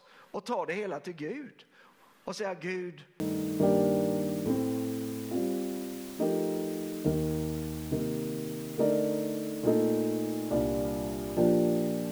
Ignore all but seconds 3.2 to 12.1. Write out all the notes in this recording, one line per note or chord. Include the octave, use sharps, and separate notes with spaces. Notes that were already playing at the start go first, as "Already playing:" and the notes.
Already playing: G2 D#3 A3 D#4
G2 D#3 A#3 D4 G4
A2 A3 C4
G3 C4 F4
F3 A3 D#4 G4 A#4
D#2 D#3 A#3
C3 D#3 A#3
D3 A3 D#4 A#4 D5
A#2 A3 D#4 A4
C2 A#2 G3 D4 F4
A#2 F3 A#3 D4 G4